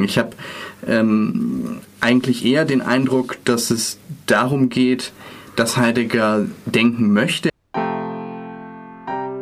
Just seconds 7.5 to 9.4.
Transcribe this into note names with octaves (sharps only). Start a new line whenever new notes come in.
C3 F3 A3 G5 A#5
C3 G3 G5 A#5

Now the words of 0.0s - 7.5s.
Ich habe ähm, eigentlich eher den Eindruck, dass es darum geht, dass Heidegger denken möchte.